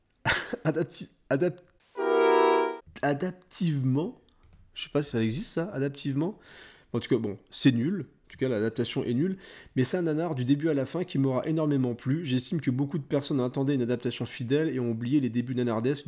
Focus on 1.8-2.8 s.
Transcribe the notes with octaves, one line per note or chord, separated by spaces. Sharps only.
B3 E4 F#4 G4 A4 A#4